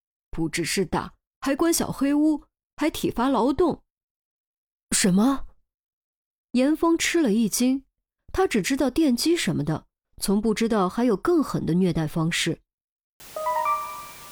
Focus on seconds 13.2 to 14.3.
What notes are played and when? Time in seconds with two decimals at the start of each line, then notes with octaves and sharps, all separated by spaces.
13.36 D#5
13.46 B5
13.56 A#5
13.65 D6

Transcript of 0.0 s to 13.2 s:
不只是打，还关小黑屋，还体罚劳动。什么？严峰吃了一惊，他只知道电击什么的。从不知道还有更狠的虐待方式。